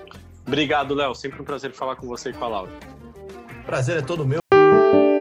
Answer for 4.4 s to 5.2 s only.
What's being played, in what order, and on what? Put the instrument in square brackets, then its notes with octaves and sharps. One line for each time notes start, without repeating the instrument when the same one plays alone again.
[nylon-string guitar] D#3 [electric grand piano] G4
[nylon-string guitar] A3
D4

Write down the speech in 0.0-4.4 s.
Obrigado, Léo. Sempre um prazer falar com você e com a Laura. Prazer é todo meu.